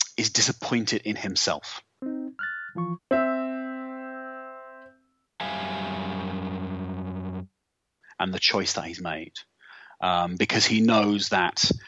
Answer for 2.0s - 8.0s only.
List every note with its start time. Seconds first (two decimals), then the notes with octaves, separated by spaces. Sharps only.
2.02 C4 D#4
2.39 F6 F#6 A6
2.75 E3 F3 F4 C#6
3.11 C4 E5
5.41 F#2 G3 E5 F5 G#5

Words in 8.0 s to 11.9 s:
and the choice that he's made um, because he knows that